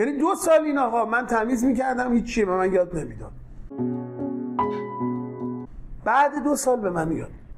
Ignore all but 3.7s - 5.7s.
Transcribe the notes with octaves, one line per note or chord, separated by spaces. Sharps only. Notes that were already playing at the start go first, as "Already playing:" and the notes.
Already playing: G#3 C#4
B2
C#4
G#3 B5
B2
B2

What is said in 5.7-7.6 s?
بعد دو سال به من یاد